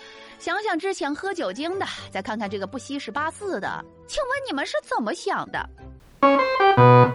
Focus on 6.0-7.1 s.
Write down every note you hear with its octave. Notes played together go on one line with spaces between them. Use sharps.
C#4
C5
G4
B2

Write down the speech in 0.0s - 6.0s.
想想之前喝酒精的，再看看这个不稀释八四的，请问你们是怎么想的？